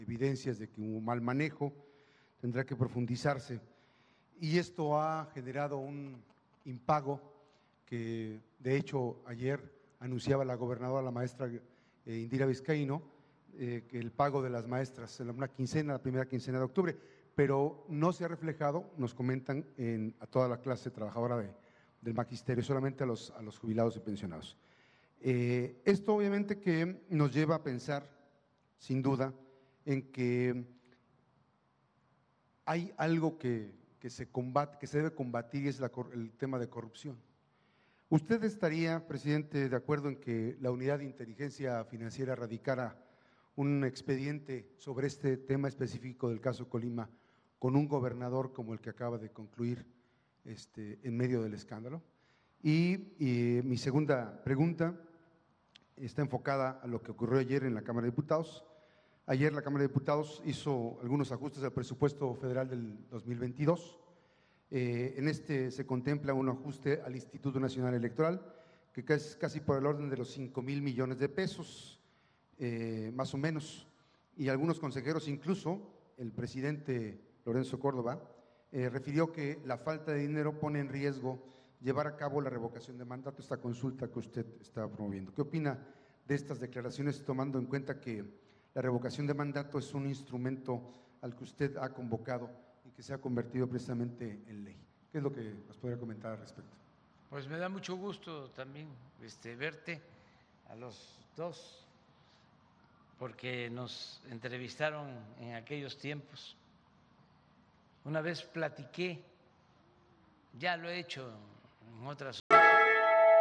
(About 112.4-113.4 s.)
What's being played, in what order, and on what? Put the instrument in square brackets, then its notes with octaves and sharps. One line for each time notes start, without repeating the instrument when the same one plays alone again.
[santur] A4 E5 G#5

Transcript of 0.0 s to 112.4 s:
evidencias de que hubo mal manejo, tendrá que profundizarse y esto ha generado un impago que de hecho ayer anunciaba la gobernadora, la maestra eh, Indira Vizcaíno, eh, que el pago de las maestras en una quincena, la primera quincena de octubre, pero no se ha reflejado, nos comentan, en, a toda la clase trabajadora del magisterio, solamente a los, a los jubilados y pensionados. Eh, esto obviamente que nos lleva a pensar, sin duda, en que hay algo que que se, combate, que se debe combatir es el tema de corrupción. ¿Usted estaría, presidente, de acuerdo en que la unidad de inteligencia financiera radicara un expediente sobre este tema específico del caso Colima con un gobernador como el que acaba de concluir este, en medio del escándalo? Y, y mi segunda pregunta está enfocada a lo que ocurrió ayer en la Cámara de Diputados Ayer la Cámara de Diputados hizo algunos ajustes al presupuesto federal del 2022. Eh, en este se contempla un ajuste al Instituto Nacional Electoral, que es casi por el orden de los 5 mil millones de pesos, eh, más o menos. Y algunos consejeros, incluso el presidente Lorenzo Córdoba, eh, refirió que la falta de dinero pone en riesgo llevar a cabo la revocación de mandato, esta consulta que usted está promoviendo. ¿Qué opina de estas declaraciones, tomando en cuenta que la revocación de mandato es un instrumento al que usted ha convocado y que se ha convertido precisamente en ley. ¿Qué es lo que nos podría comentar al respecto? Pues me da mucho gusto también este, verte a los dos, porque nos entrevistaron en aquellos tiempos. Una vez platiqué, ya lo he hecho en otras